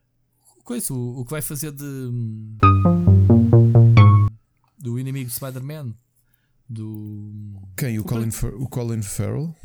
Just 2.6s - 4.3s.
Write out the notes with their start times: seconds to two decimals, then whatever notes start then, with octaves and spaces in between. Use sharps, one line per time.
2.63 G2 D#6
2.85 F3
3.07 G2
3.30 A#2
3.53 A#2
3.75 A#2
3.97 G#2 C#6